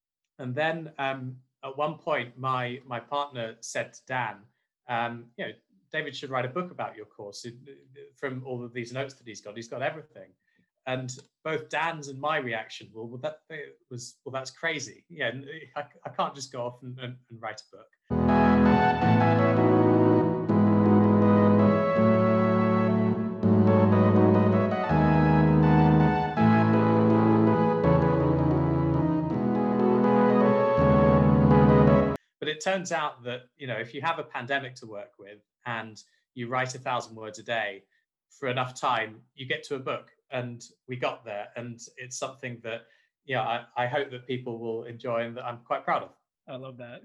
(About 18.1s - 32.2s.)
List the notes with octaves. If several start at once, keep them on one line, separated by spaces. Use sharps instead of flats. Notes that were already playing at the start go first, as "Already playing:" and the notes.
Already playing: E2 B2 G#3 B3
E5 G#5
F#5 A5
A2 E3 B3 F#5 A5
E5 G#5
C#5 E5
D#4 F#4
G#2 E3 G#3 B3 E4
E4
D#4 F#4
E4
B4 D#5
C#5 E5
A2 F#3 A3
G#2 F#3 A3
A4 C#5
B4 D#5
D#4 F#4
B4 D#5
C#5 E5
D#5 F#5
A5
D#2 D#3 G#3 B3 E5 G#5
F#5 A5
F#5 A5
A2 E3 A3 E5 G#5
G#4 B4
E4 G#4
G#4 B4
E2 C#3 E3 A4 C#5
G#4 B4
D#4
D#4
F#4
E4
D#4
B2 G#3 B3 E4
E4 G#4
F#4 A4
G#4 B4
D#5
A4 C#5
D#2 C#3 G#3 B3
G#4 B4
B4 D#5
C#5 E5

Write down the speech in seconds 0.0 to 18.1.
And then um, at one point, my my partner said to Dan, um, you know, David should write a book about your course from all of these notes that he's got. He's got everything. And both Dan's and my reaction, well, well that was, well, that's crazy. Yeah, uh, I, I can't just go off and, and, and write a book.